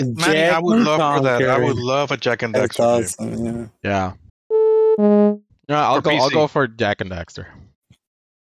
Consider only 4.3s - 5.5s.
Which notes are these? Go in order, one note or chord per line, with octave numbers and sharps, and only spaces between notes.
A4
G#3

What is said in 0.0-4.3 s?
Manny, I would love for that. I would love a Jak and That's Daxter. awesome. Yeah. Yeah.